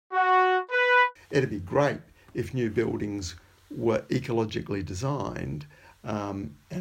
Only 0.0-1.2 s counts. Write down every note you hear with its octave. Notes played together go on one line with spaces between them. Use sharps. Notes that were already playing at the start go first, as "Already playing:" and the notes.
F#4
B4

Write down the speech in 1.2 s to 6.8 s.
It'd be great if new buildings were ecologically designed, um, and